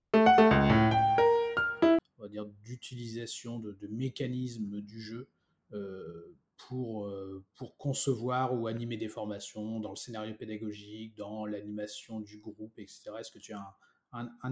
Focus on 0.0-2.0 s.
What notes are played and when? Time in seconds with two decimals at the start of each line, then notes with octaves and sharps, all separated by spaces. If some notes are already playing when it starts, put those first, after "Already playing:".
0.14 A3
0.26 F#5
0.38 A3
0.51 C#2
0.70 A2
0.91 G5
1.18 A#4
1.57 F6
1.82 E4